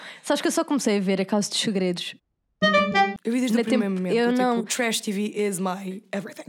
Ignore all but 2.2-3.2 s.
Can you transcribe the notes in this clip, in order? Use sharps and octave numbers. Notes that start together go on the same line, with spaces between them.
G3 D#5
D5
G#3
G#3 G4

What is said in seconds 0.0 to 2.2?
Sabes que eu só comecei a ver a Casa dos Segredos.